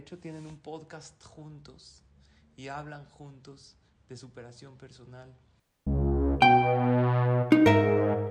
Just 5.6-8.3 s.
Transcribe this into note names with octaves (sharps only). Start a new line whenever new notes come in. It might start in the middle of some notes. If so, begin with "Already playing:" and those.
C#2
B2 G5
D#4
G#2 A#4 E5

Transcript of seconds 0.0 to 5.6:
hecho tienen un podcast juntos y hablan juntos de superación personal.